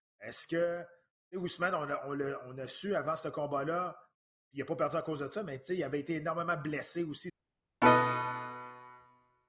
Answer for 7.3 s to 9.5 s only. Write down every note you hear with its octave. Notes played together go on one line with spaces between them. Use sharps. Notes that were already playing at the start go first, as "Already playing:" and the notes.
B2 A4 B4 D#5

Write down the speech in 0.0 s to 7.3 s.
Est-ce que Ousmane, on a, on, l'a- on a su avant ce combat-là, il n'a pas perdu à cause de ça, mais il avait été énormément blessé aussi.